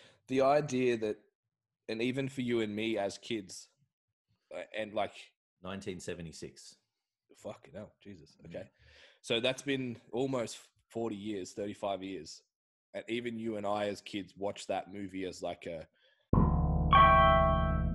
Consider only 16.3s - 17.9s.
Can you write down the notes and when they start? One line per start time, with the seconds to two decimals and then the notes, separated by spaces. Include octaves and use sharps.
16.33 E1 D2
16.93 E5 G5 C#6